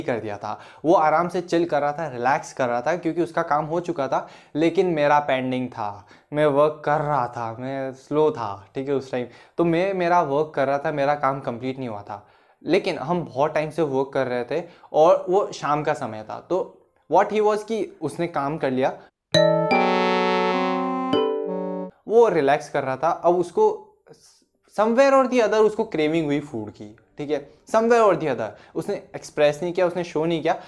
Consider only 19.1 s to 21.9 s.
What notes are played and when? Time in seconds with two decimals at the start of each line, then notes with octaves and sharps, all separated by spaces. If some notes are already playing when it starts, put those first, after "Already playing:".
19.34 E3 A4 D5 D#5
19.71 F#3 B3 G#4 G5
20.52 C4
21.13 D4 G4 A4 B4
21.46 F#3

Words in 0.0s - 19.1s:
कर दिया था। वो आराम से चिल कर रहा था रिलैक्स कर रहा था, क्योंकि उसका काम हो चुका था, लेकिन मेरा पेंडिंग था। मैं वर्क कर रहा था, मैं स्लो था, ठीक है, उस टाइम तो मैं, मेरा वर्क कर रहा था, मेरा काम कंप्लीट नहीं हुआ था। लेकिन हम बहुत टाइम से वर्क कर रहे थे और वो शाम का समय था। तो वॉट ही वॉज़ कि उसने काम कर लिया,